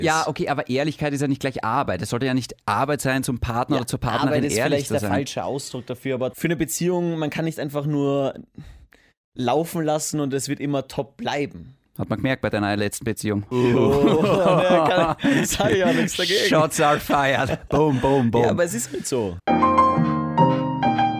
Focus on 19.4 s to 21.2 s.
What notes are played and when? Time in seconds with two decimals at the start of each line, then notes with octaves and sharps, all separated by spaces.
19.47 F2 F3 A#3 D#4 G5
19.62 C6
19.78 C6
19.92 D#3 A#3 D#4
20.38 C3 D#3 G3 C4 A#5
20.83 A#2 A#3 D#4 G5
20.98 G5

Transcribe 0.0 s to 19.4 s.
Ja, okay, aber Ehrlichkeit ist ja nicht gleich Arbeit. Es sollte ja nicht Arbeit sein, zum Partner Ja, oder zur Partnerin Arbeit ist ehrlich vielleicht zu der falsche Ausdruck dafür, aber für eine Beziehung, man kann nicht einfach nur laufen lassen und es wird immer top bleiben. Hat man gemerkt bei deiner letzten Beziehung. Oh, da kann, sag ich ja nichts dagegen. Shots are fired. boom, boom, boom. Ja, aber es ist halt so.